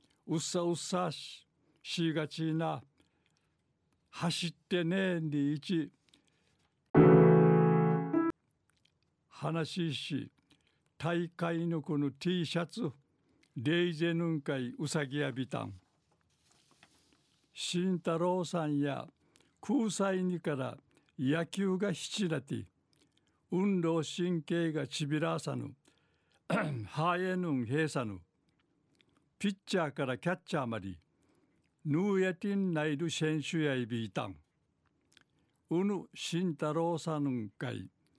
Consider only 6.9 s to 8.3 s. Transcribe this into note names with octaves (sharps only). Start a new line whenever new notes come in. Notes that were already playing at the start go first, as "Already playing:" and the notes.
C#3 E3 A3 F#4
E4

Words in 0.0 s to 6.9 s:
うっさうっさししがちな走ってねんでいち